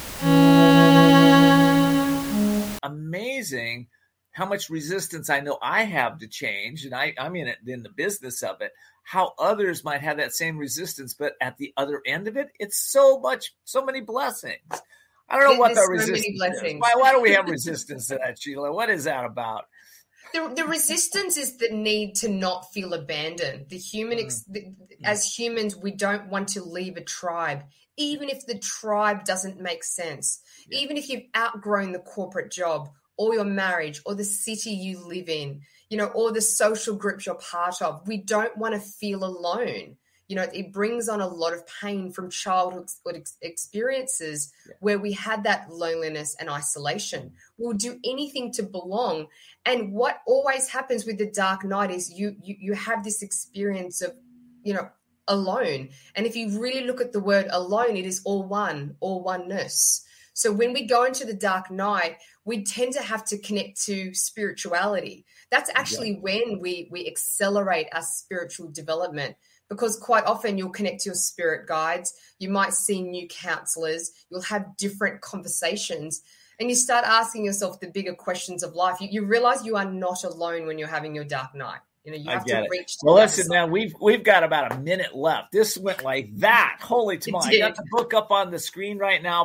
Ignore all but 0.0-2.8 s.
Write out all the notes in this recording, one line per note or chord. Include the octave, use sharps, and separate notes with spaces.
E3 C#4
G#3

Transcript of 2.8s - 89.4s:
amazing how much resistance I know I have to change, and I, I'm in it in the business of it. How others might have that same resistance, but at the other end of it, it's so much, so many blessings. I don't know what the resistance is. Why, why do we have resistance to that, Sheila? What is that about? The, the resistance is the need to not feel abandoned. The human, ex, mm. the, as humans, we don't want to leave a tribe, even if the tribe doesn't make sense. Yeah. Even if you've outgrown the corporate job or your marriage or the city you live in, you know, or the social groups you're part of. We don't want to feel alone you know it brings on a lot of pain from childhood experiences yeah. where we had that loneliness and isolation we'll do anything to belong and what always happens with the dark night is you you, you have this experience of you know alone and if you really look at the word alone it is all one all oneness so when we go into the dark night, we tend to have to connect to spirituality. That's actually yeah. when we we accelerate our spiritual development because quite often you'll connect to your spirit guides, you might see new counselors, you'll have different conversations, and you start asking yourself the bigger questions of life. You, you realize you are not alone when you're having your dark night. You know, you have to reach. well, listen, now we've we've got about a minute left. This went like that. Holy tomorrow! I got the book up on the screen right now.